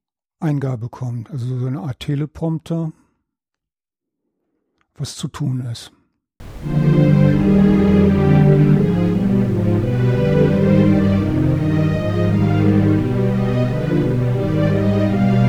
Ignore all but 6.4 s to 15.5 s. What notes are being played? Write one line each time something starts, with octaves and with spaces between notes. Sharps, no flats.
D#2 D3 F3 C5
G2 D3 G3 C5
D#2 D#3 G3 G#4
F2 D#3 G3 G#4
F2 D3 G3 G4
D#2 D3 G3
G#2 F3 G#4
B2 G3
G#2 F3
B2 G3 B4
F2 D3 G3 B4
G#2 D#3 G3 C5
G2 D#3 G3 D5
F2 C3 D#3
G2 D#3 G3 D#5
G#2 F3 D#5
G#2 D#3 G3 F5
G#2 D#3 G3
B2 G3
B2 G3 D#5
D#2 D3 F3 B4
B2 G3
G#2 D#3 G3 D5
G#2 G3 D#5
B2 G3 F5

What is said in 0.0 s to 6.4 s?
Eingabe kommt, also so eine Art Teleprompter, was zu tun ist.